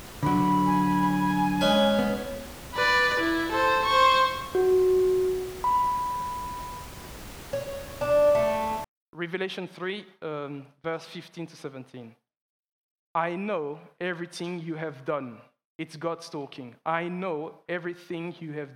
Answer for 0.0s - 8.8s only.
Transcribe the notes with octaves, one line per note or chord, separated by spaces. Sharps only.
D3 F#3 B5
G#5
G#3 C#4 B4 C#5
B3
B4 D5
E4
A4 C5
C5 C#6
F#4
B5
C#5
D4
A3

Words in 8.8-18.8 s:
Revelation 3, um, verse 15 to 17. I know everything you have done. It's God talking. I know everything you have